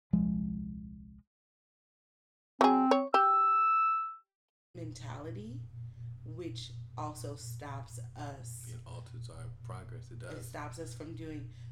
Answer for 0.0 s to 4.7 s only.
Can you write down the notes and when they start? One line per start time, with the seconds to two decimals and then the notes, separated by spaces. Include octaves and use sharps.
0.13 D#1 C2 F3 G#3
2.61 F#3 C4 G#4
2.91 C#5
3.14 G4 E6